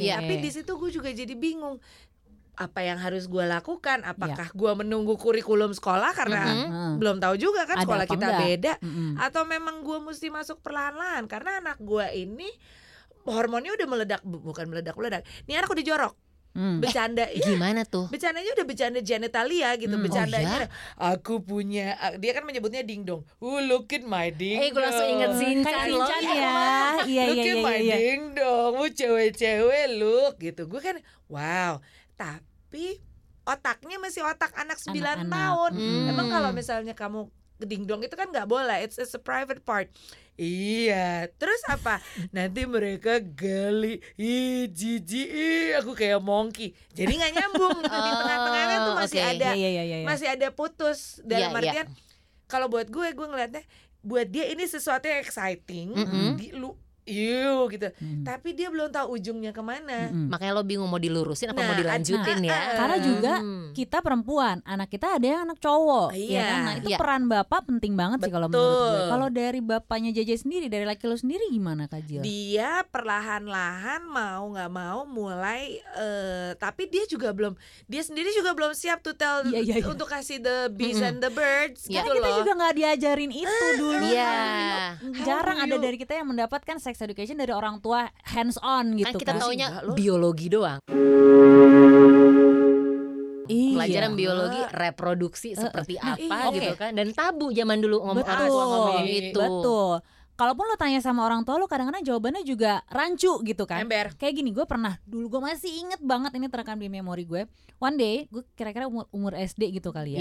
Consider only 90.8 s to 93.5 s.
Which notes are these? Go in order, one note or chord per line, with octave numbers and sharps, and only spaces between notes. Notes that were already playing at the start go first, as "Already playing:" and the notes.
C#4 G#4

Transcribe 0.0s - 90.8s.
Tapi di situ gue juga jadi bingung. Apa yang harus gue lakukan? Apakah Iya. gue menunggu kurikulum sekolah karena Mhm. belum tahu juga kan Ada sekolah kita enggak? beda? Mm-mm. Atau memang gue mesti masuk perlahan-lahan karena anak gue ini hormonnya udah meledak, bu- bukan meledak meledak. Ini anak udah jorok, Hmm. bercanda. Iya, gimana tuh? Bercandanya udah bercanda genitalia gitu, Hmm. bercandanya. Oh, Aku punya, dia kan menyebutnya ding dong. Oh look at my ding Eh, gue langsung inget Shinchan Kayak loh. Shinchan ya. Iya look iya at iya my iya. ding dong. Mu cewek-cewek look gitu. Gue kan wow. Tapi otaknya masih otak anak 9 Anak-anak. tahun. Hmm. Emang kalau misalnya kamu ding dong itu kan nggak boleh. It's, it's a private part. Iya. Terus apa? Nanti mereka gali. Ih, jijik. Ih, aku kayak monkey. Jadi nggak nyambung. gitu. Di Oh, tengah-tengahnya tuh masih oke. ada Iya, iya, iya, iya. masih ada putus dalam Iya, artian kalau buat gue gue ngeliatnya buat dia ini sesuatu yang exciting Mm-mm. di lu Iu gitu Mm. tapi dia belum tahu ujungnya ke mana Mm-mm. Makanya lo bingung mau dilurusin apa Nah, mau dilanjutin nah, ya? ah, Karena juga Hmm. kita perempuan, anak kita ada yang anak cowok, ya Iya. kan? Nah itu Iya. peran bapak penting banget sih kalau Betul. menurut gue. Kalau dari bapaknya JJ sendiri, dari laki lo sendiri gimana Kak Jill? dia perlahan-lahan mau nggak mau mulai eh, tapi dia juga belum dia sendiri juga belum siap to tell Iya, iya, iya. untuk kasih the bees and the birds Iya. gitu Karena kita loh juga nggak diajarin itu dulu. Iya. Jarang How do ada dari kita yang mendapatkan sex education dari orang tua hands on gitu kan kita kan. taunya Enggak biologi doang.